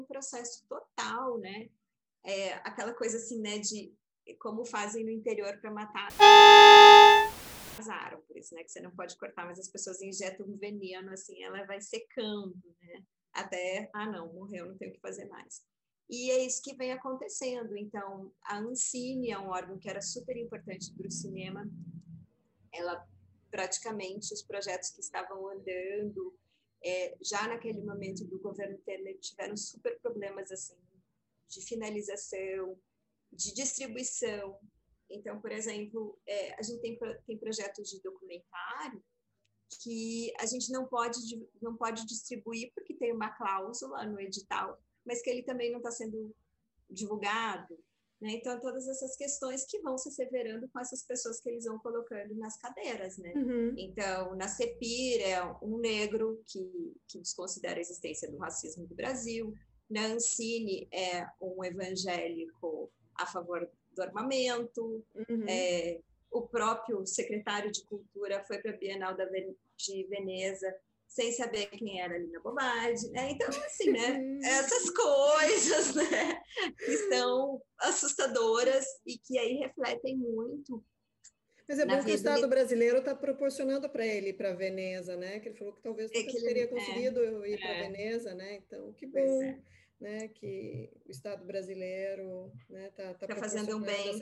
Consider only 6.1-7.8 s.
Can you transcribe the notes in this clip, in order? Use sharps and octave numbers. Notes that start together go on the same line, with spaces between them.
G#4 A5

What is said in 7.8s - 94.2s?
as árvores, né? Que você não pode cortar, mas as pessoas injetam um veneno, assim, ela vai secando, né? Até, ah, não, morreu, não tenho o que fazer mais. E é isso que vem acontecendo. Então, a Ancine é um órgão que era super importante para o cinema. Ela, praticamente, os projetos que estavam andando, é, já naquele momento do governo Temer, tiveram super problemas, assim, de finalização, de distribuição, então, por exemplo, é, a gente tem, tem projetos de documentário que a gente não pode, não pode distribuir porque tem uma cláusula no edital, mas que ele também não está sendo divulgado. Né? Então, todas essas questões que vão se severando com essas pessoas que eles vão colocando nas cadeiras. Né? Uhum. Então, na CEPIR é um negro que, que desconsidera a existência do racismo do Brasil, na Ancine é um evangélico a favor do armamento. Uhum. É, o próprio secretário de Cultura foi para a Bienal da de Veneza sem saber quem era ali na bobagem, né? Então, assim, né? Essas coisas, né? Que são assustadoras e que aí refletem muito mas é bom que o Estado brasileiro está proporcionando para ele ir para Veneza, né? Que ele falou que talvez é nunca teria conseguido é, ir para é. Veneza, né? Então, que bom. É né, que o Estado brasileiro está né, tá, tá, tá fazendo um bem